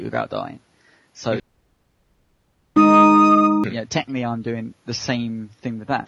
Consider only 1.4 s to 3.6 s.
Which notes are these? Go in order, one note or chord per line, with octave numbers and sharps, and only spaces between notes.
G#3 D#4 D#6